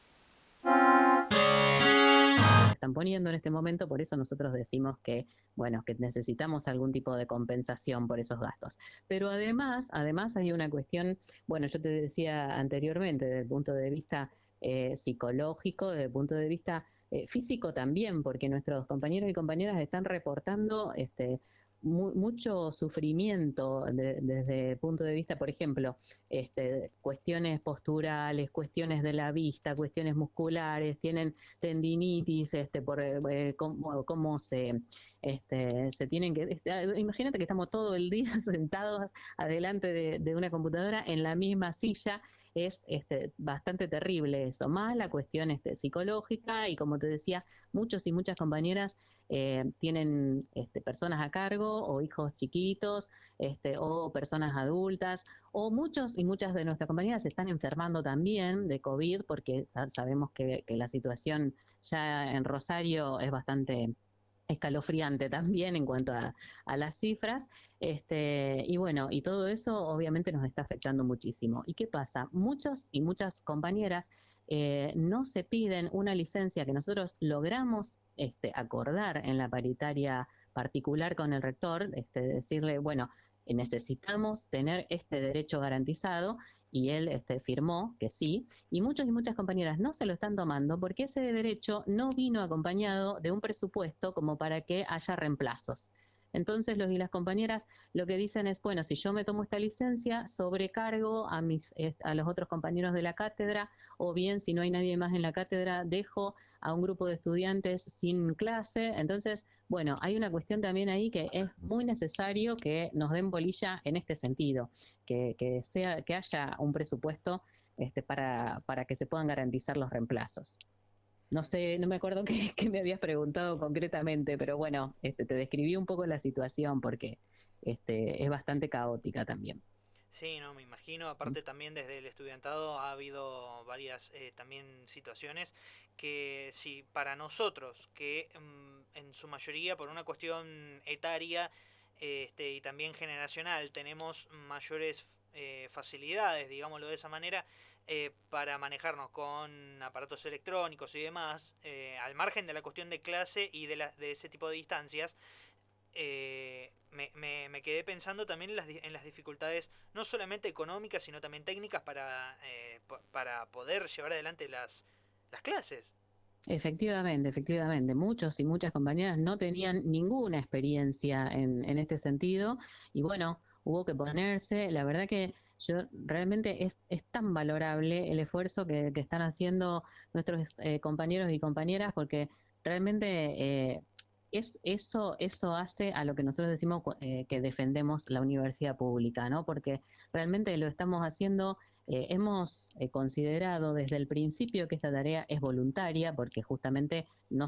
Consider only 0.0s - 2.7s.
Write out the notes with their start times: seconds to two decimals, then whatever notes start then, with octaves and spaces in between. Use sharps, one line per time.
0.65 C4 C#4 F4
1.31 G#3 C#5 D5
1.80 C#4 G#4 C#5 F#5
2.37 B1 G#2 A#3 D#6 G6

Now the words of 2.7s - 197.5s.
están poniendo en este momento, por eso nosotros decimos que, bueno, que necesitamos algún tipo de compensación por esos gastos. Pero además, además hay una cuestión, bueno, yo te decía anteriormente, desde el punto de vista eh, psicológico, desde el punto de vista eh, físico también, porque nuestros compañeros y compañeras están reportando este, mucho sufrimiento desde el punto de vista, por ejemplo, este, cuestiones posturales, cuestiones de la vista, cuestiones musculares, tienen tendinitis, este, por eh, cómo, se, este, se tienen que... Este, ah, imagínate que estamos todo el día sentados adelante de, una computadora en la misma silla, es este, bastante terrible eso, más la cuestión este, psicológica y como te decía, muchos y muchas compañeras eh, tienen este, personas a cargo o hijos chiquitos este, o personas adultas o muchos y muchas de nuestras compañeras se están enfermando también de COVID porque sabemos que, la situación ya en Rosario es bastante escalofriante también en cuanto a, las cifras. Este, y bueno, y todo eso obviamente nos está afectando muchísimo. ¿Y qué pasa? Muchos y muchas compañeras eh, no se piden una licencia que nosotros logramos este, acordar en la paritaria particular con el rector, este, decirle, bueno, necesitamos tener este derecho garantizado y él este, firmó que sí, y muchos y muchas compañeras no se lo están tomando porque ese derecho no vino acompañado de un presupuesto como para que haya reemplazos. Entonces los y las compañeras lo que dicen es, bueno, si yo me tomo esta licencia, sobrecargo a, mis, a los otros compañeros de la cátedra, o bien si no hay nadie más en la cátedra, dejo a un grupo de estudiantes sin clase. Entonces, bueno, hay una cuestión también ahí que es muy necesario que nos den bolilla en este sentido, que, que sea, que haya un presupuesto este, para, para que se puedan garantizar los reemplazos. No sé, no me acuerdo qué, me habías preguntado concretamente, pero bueno, este, te describí un poco la situación porque este, es bastante caótica también. Sí, no, me imagino. Aparte también desde el estudiantado ha habido varias eh, también situaciones que si para nosotros, que mm, en su mayoría por una cuestión etaria este, y también generacional tenemos mayores eh, facilidades, digámoslo de esa manera, eh, para manejarnos con aparatos electrónicos y demás, eh, al margen de la cuestión de clase y de, la, de ese tipo de distancias, eh, me, me, quedé pensando también en las, en las, dificultades, no solamente económicas, sino también técnicas para, para poder llevar adelante las, las clases. Efectivamente, efectivamente. Muchos y muchas compañeras no tenían ninguna experiencia en, en este sentido y bueno, hubo que ponerse. La verdad que yo realmente es, es tan valorable el esfuerzo que, que están haciendo nuestros eh, compañeros y compañeras porque realmente eh, es, eso, eso hace a lo que nosotros decimos eh, que defendemos la universidad pública, ¿no? Porque realmente lo estamos haciendo eh, hemos eh, considerado desde el principio que esta tarea es voluntaria porque justamente no